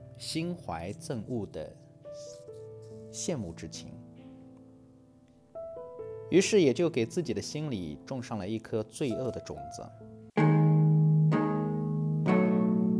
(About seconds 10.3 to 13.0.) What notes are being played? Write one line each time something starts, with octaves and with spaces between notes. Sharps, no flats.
D#2 D#3 G#3
D#2 D#3 G#3
B1 A2 F#3 A3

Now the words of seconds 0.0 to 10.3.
心怀憎恶的羡慕之情，于是也就给自己的心里种上了一颗罪恶的种子。